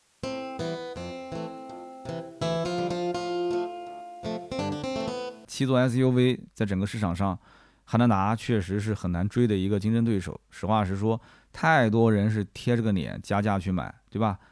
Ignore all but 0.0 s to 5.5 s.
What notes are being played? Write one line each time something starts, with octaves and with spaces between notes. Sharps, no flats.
A2 C4
E3 G3 B3
F2 C4
E3 A3
F2
C3 E3
D2 E3 E4
F3 F4
D3 G3
F3 F4
A2 F3 F4
F3 A3
D2
C3 F3 A3
C4
G2 D3 D4
D4
C4
E3 A3
B3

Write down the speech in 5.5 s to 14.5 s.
七座 SUV 在整个市场上，汉兰达确实是很难追的一个竞争对手。实话实说，太多人是贴着个脸加价去买，对吧？